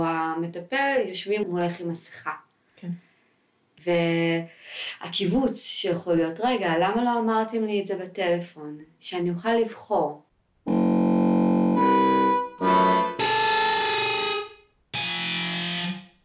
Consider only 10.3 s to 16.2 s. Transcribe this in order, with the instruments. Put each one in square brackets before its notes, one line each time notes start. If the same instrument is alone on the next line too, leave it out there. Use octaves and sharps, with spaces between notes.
[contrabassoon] F#1
[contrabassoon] C2 [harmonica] B4
[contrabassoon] F#2 [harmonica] F3 A3 B4
[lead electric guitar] G#4 A4
[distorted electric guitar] F3 G#5